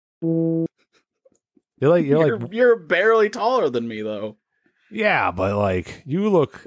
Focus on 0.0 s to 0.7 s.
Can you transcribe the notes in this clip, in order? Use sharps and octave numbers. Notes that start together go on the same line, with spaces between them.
E3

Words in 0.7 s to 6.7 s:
you're like you're, You're, like you're barely taller than me, though. yeah, but like you look.